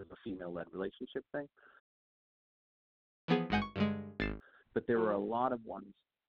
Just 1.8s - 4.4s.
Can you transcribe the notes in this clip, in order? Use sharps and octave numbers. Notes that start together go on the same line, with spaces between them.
E3 F3 B3 G#4
G#1 G2 G#3 F#5 G#5 G6
C#6
G2 D3 G#3
G#1 A6 C7 E7